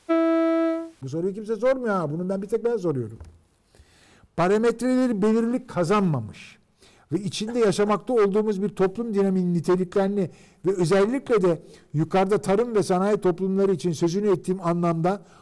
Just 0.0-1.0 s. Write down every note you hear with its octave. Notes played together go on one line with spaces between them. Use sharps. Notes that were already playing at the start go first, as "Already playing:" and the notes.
E4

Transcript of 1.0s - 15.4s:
Bu soruyu kimse sormuyor ha. Bunu ben bir tek ben soruyorum. Parametreleri belirlilik kazanmamış ve içinde yaşamakta olduğumuz bir toplum dinamiğinin niteliklerini ve özellikle de yukarıda tarım ve sanayi toplumları için sözünü ettiğim anlamda